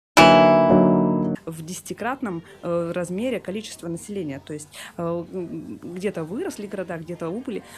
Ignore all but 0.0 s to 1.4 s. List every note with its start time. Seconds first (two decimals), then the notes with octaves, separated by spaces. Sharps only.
0.17 D3 E3 F#3 A#3 D#4 E4 F#4
0.70 D3 F#3 A#3 D#4 F#4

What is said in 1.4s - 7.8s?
в десятикратном э, размере количество населения, то есть где-то выросли города, где-то убыли,